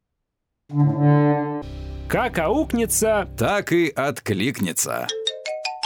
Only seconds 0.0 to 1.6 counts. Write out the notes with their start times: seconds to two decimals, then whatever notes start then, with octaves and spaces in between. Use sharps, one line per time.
0.72 D3
0.82 A2
0.92 D3